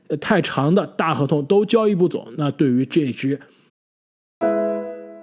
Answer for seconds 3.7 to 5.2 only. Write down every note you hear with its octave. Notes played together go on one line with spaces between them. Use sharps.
G#3 E4 B4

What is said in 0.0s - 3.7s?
太长的大合同都交易不走。那对于这支